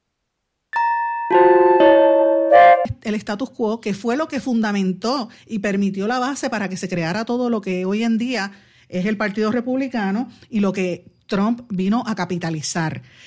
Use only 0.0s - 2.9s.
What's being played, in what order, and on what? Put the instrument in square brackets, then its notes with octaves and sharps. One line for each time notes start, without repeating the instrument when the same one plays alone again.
[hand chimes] A#5 A6
[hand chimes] F4 F#4 C5 [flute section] A5
[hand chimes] E4 C#5 D#5
[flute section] C5 D5 F5